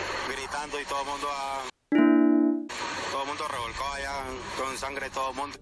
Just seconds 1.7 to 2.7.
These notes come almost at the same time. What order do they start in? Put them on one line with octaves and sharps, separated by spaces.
D4 E4 A#3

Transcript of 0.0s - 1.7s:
gritando y todo el mundo,